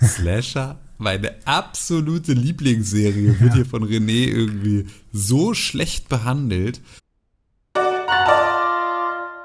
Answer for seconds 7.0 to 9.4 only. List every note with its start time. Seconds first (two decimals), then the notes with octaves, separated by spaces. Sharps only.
7.75 F#4 D5
8.08 F#5 A#5 C#6 A6
8.26 F4 D5 D#5 A5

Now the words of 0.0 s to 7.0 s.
Slasher? Meine absolute Lieblingsserie wird ja. hier von René irgendwie so schlecht behandelt.